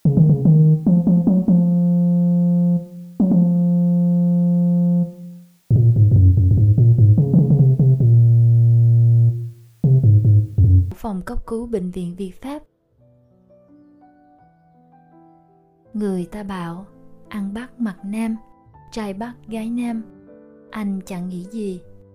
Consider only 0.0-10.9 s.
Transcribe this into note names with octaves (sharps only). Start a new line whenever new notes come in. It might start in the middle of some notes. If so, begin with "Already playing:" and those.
C#3
D#3
C#3
D#3
F3
F3
F#3
F3
F#3
F3
G#2
A#2
G#2
G#2
F#2
F#2
F#2
G#2
A#2
G#2
C#3
D#3
C#3
C#3
C3
C3
A#2
C3
G#2
G#2
F2
F#2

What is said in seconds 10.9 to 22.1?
phòng cấp cứu bệnh viện việt pháp. Người ta bảo, ăn bắt mặt nam, trai bắt gái nam. Anh chẳng nghĩ gì,